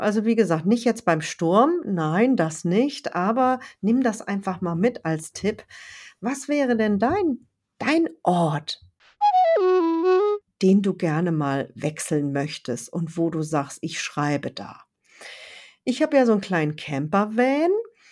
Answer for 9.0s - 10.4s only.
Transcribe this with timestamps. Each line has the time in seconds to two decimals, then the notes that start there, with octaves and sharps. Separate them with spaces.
9.21 G#5
9.32 F#5
9.44 E5
9.56 G#4
9.61 F#4
9.80 E4
10.03 F#4
10.20 G#4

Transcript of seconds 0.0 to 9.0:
Also wie gesagt, nicht jetzt beim Sturm, nein, das nicht, aber nimm das einfach mal mit als Tipp. Was wäre denn dein, dein Ort,